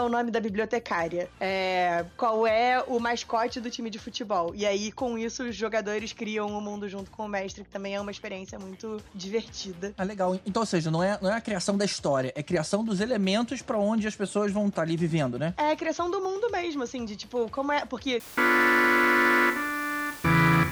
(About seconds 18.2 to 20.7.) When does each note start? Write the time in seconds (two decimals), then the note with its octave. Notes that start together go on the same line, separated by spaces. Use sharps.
18.38 B3 D4 F4 A4 B4 C#5
19.56 D4
20.24 E2 C#3 E3 B3 D6